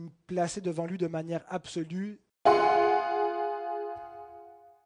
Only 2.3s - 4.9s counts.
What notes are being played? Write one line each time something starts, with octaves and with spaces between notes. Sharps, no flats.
F4 G#4 F#5 C6